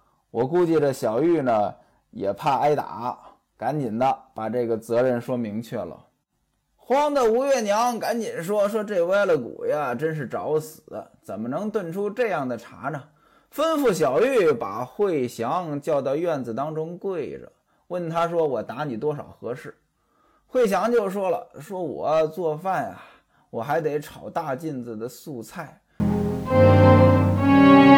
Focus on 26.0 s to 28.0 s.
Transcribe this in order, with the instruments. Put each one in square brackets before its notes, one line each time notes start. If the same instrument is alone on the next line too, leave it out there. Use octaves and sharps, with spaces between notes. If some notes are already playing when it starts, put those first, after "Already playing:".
Already playing: [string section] F2 C3 D#3 G#3
G2 D#3 F#3 A#3 C4 D4 C5
C3 D#3 G3 C#4 C#5